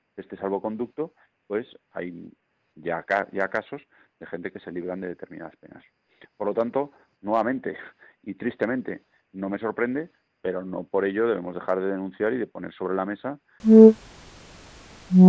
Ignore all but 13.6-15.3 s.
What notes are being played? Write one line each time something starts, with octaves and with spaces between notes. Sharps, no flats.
A3
F#3